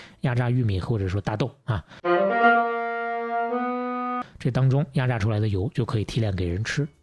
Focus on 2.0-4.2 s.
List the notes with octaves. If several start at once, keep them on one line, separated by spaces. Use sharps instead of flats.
F3
G3
A#3
A#3
A#3
B3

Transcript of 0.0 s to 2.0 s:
压榨玉米或者说大豆啊，